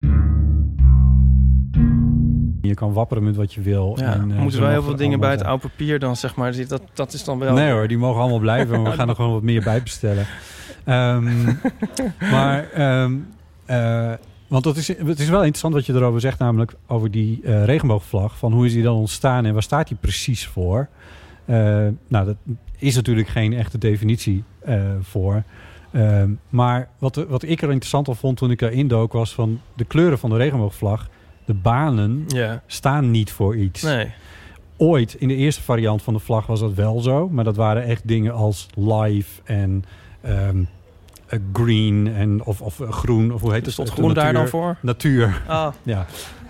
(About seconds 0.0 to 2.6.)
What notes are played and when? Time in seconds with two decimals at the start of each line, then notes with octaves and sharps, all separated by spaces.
0.03 D2 G#2 C#3
0.79 C2
1.74 E1 A#1 D3 A#3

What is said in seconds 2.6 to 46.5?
Je kan wapperen met wat je wil. Ja, En, eh, moeten wel heel veel dingen bij het oude papier dan zeg maar. Dat, dat is dan wel. Nee hoor, die mogen allemaal blijven. Maar we gaan er gewoon wat meer bij bestellen. Ehm, maar, ehm, eh, want dat is, het is wel interessant wat je erover zegt, namelijk over die eh, regenboogvlag. Van hoe is die dan ontstaan en waar staat die precies voor? Nou, dat is natuurlijk geen echte definitie voor. Ehm, maar wat, wat ik er interessant aan vond toen ik erin dook, was van de kleuren van de regenboogvlag. De banen staan niet voor iets. Nee. Ooit in de eerste variant van de vlag was dat wel zo. Maar dat waren echt dingen als live en ehm, eh, green en, of, of eh, groen. Of hoe heet Dus het? stond De groen daar dan natuur- voor? Natuur. Ah, Ja.